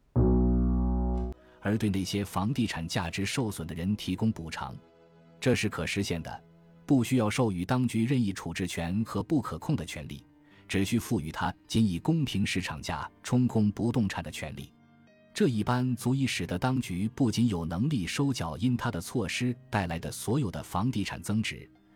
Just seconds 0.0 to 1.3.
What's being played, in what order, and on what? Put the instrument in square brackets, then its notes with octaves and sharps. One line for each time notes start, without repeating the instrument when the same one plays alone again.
[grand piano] B1